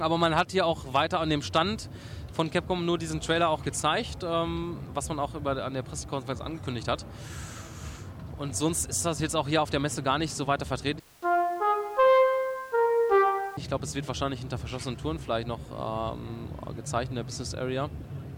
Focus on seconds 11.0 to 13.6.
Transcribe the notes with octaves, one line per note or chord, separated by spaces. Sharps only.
F4
G#4
C5
A#4
G4